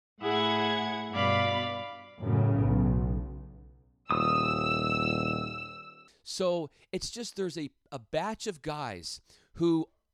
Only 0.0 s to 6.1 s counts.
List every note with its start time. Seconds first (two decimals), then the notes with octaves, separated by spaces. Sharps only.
0.22 A2 E4 G#4 F#5 G#6
1.13 G2 B2 D5 F5 B5
2.20 F#2 A2 C#3
2.62 B1
4.11 D#1 D#6 E6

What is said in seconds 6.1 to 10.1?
So it's just there's a, a batch of guys who